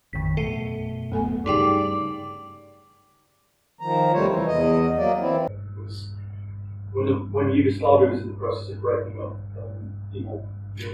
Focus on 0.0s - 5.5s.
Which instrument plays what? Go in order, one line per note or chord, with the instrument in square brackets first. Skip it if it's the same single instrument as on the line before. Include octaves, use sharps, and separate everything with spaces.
[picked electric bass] A1 F2 [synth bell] D#3 B6
[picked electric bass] F#2 B2 A3 [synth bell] A4 C7 D#7
[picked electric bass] D1 F#2 B3 [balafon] A3 A4 G#5
[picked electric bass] G2 C#3 [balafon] D#4 [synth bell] G4 G#4 G5 [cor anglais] D5
[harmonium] D#3 F3 A#5
D#2 C3 G3 A3 C5 C#5
E3
E2 D#5
F#3 A#3 D5
E3 C4 E4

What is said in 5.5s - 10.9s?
was when, the, when Yugoslavia was in the process of breaking up, um, you know,